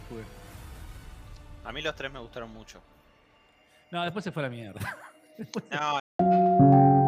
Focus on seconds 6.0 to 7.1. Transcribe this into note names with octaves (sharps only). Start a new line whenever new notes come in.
F#3 F5
F5
C#3
G5